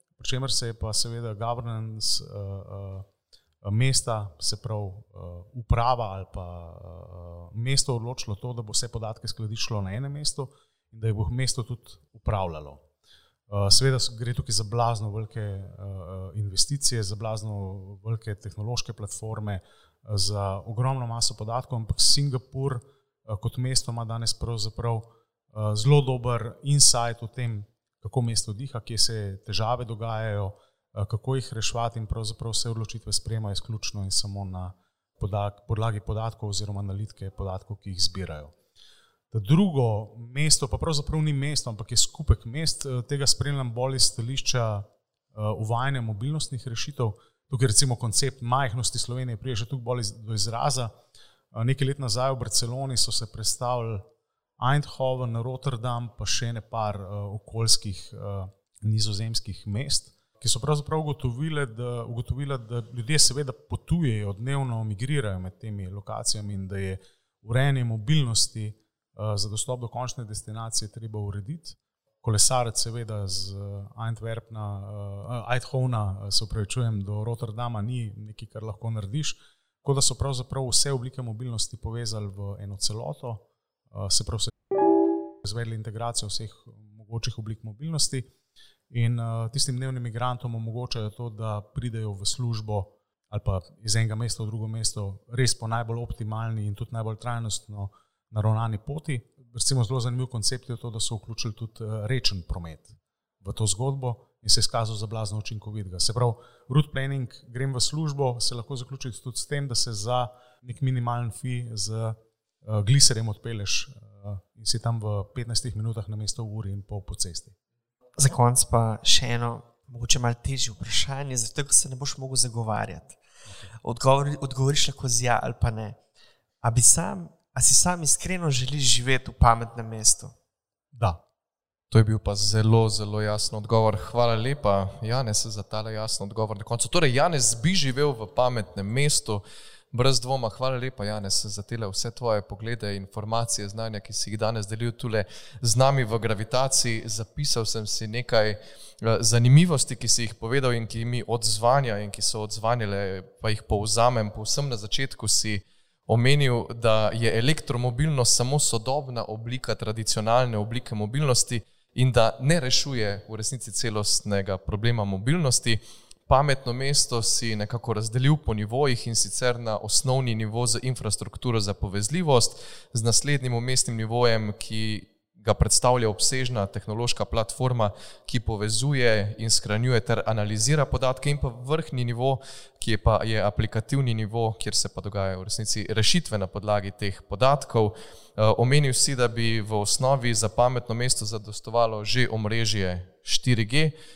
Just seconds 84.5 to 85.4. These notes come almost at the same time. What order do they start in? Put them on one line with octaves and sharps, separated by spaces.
G4 D5 G#5 E4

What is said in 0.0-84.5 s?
pri čemer se je pa seveda governance uh, uh, mesta, se pravi uh, uprava ali pa uh, mesto odločilo to, da bo vse podatke skladiščilo na enem mestu in da jih bo mesto tudi upravljalo. Uh, seveda gre tukaj za blazno velike uh, investicije, za blazno velike tehnološke platforme, uh, za ogromno maso podatkov, ampak Singapur kot mesto ima danes pravzaprav eh, zelo dober insight o tem, kako mesto diha, kje se težave dogajajo, eh, kako jih reševati in pravzaprav vse odločitve sprejemajo izključno in samo na podlagi podatkov oziroma analitke podatkov, ki jih zbirajo. Da drugo mesto pa pravzaprav ni mesto, ampak je skupek mest, tega spremljam bolj iz stališča uvajanja mobilnostnih rešitev. Tukaj recimo koncept majhnosti Slovenije prije že tukaj bolj do izraza. Nekaj let nazaj v Barceloni so se predstavili Eindhoven, Rotterdam, pa še ne par uh, okoljskih uh, nizozemskih mest, ki so pravzaprav ugotovile, da, ugotovile, da ljudje seveda potujejo, dnevno migrirajo med temi lokacijami in da je urejanje mobilnosti uh, za dostop do končne destinacije treba urediti. Kolesarec, seveda, z Eindhoven, uh, Eindhovena, se upravičujem, do Rotterdama ni nekaj, kar lahko narediš. Tako da so pravzaprav vse oblike mobilnosti povezali v eno celoto, eh, se pravi, so